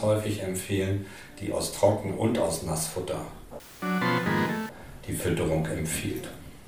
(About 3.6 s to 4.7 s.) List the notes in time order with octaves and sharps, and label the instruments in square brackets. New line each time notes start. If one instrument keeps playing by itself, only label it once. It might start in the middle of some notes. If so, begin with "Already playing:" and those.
[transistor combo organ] F#3 D4
B2 F3 B3 C#4 A5 C6
F2 G#2 D#3 G#3 A#3 B3
A3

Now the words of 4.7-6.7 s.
die Fütterung empfiehlt.